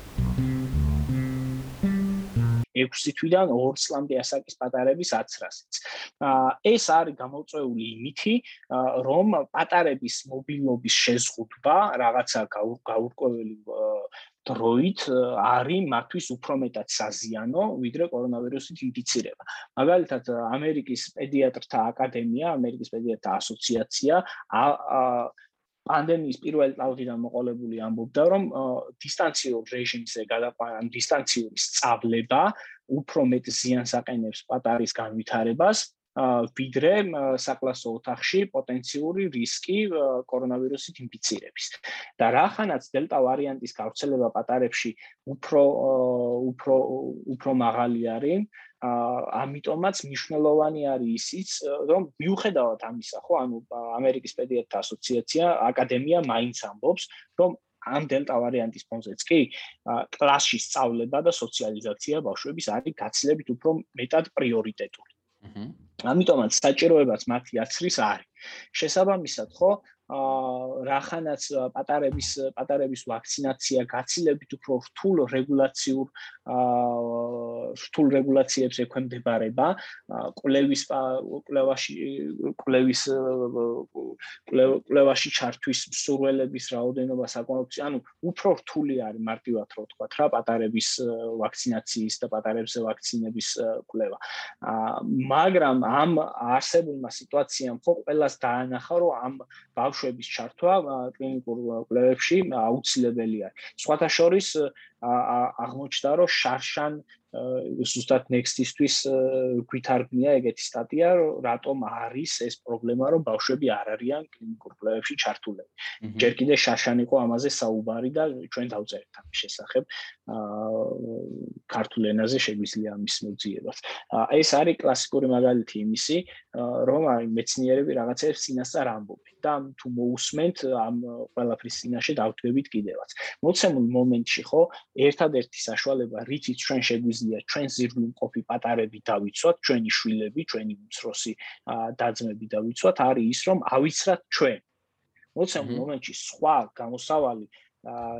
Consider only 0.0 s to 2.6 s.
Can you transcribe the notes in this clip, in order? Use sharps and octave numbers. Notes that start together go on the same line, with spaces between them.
B1
C3
D2
C3
G3
A#2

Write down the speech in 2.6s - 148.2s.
6 თვიდან 2 წლამდე ასაკის პატარების აცრასიც. ეს არის გამოწვეული იმითი, რომ პატარების მობილობის შეზღუდვა რაღაცა გაურკვეველი დროით არის მათთვის უფრო მეტად საზიანო, ვიდრე კორონავირუსით ინფიცირება. მაგალითად, ამერიკის პედიატრთა აკადემია, ამერიკის პედიატრთა ასოციაცია პანდემიის პირველ წლიდან მოყოლებული ამბობდა, რომ დისტანციურ რეჟიმზე გადაყვანა, დისტანციური სწავლება უფრო მეტ ზიანს აყენებს პატარის განვითარებას, ვიდრე საკლასო ოთახში პოტენციური რისკი კორონავირუსით ინფიცირების. და რახანაც დელტა ვარიანტის გავრცელება პატარებში უფრო უფრო უფრო მაღალი არის, ამიტომაც მნიშვნელოვანი არის ისიც, რომ მიუხედავად ამისა, ხო, ანუ ამერიკის პედიატრთა ასოციაცია, აკადემია მაინც ამბობს, რომ ამ დელტა ვარიანტის ფონზეც კი კლასში სწავლება და სოციალიზაცია ბავშვების არის გაცილებით უფრო მეტად პრიორიტეტული. აჰა ამიტომაც საჭიროებაც მათი აცრის არის. შესაბამისად, ხო, რახანაც პატარების პატარების ვაქცინაცია გაცილებით უფრო რთულ რეგულაციურ აა რთულ რეგულაციებს ექვემდებარება, კვლევის კვლევაში კვლევის კვლევაში ჩართვის მსურველების რაოდენობა საკმაოდ ანუ უფრო რთული არის მარტივად რო ვთქვა რა პატარების ვაქცინაციის და პატარებზე ვაქცინების კვლევა. აა მაგრამ ამ არსებულმა სიტუაციამ ხო ყველას დაანახა რომ ამ ბავშვების ჩართვა კლინიკურ კვლევებში აუცილებელია. სხვათა შორის აღმოჩნდა რომ შარშან ზუსტად next-ისთვის გვითარგმნია ეგეთი სტატია, რატომ არის ეს პრობლემა, რომ ბავშვები არ არიან კლინიკურ კვლევებში ჩართულები. ჯერ კიდე შარშან იყო ამაზე საუბარი და ჩვენ დავწერეთ ამის შესახებ. აა ქართულ ენაზე შეგვიძლია ამის მოძიებას. ეს არის კლასიკური მაგალითი იმისი, რომ აი მეცნიერები რაღაცებს წინასწარ ამბობენ და თუ მოусმენთ ამ ყველაფრის წინაშე დავთქვებით კიდევაც. მოცემულ მომენტში ხო ერთადერთი საშუალება რითიც ჩვენ შეგვიძლია ჩვენ ზირგლი მყოფი პატარები დავიცვათ, ჩვენი შვილები, ჩვენი უმცროსი დაძმები დავიცვათ, არის ის რომ ავიცრათ ჩვენ. მოცემულ მომენტში სხვა გამოსავალი ა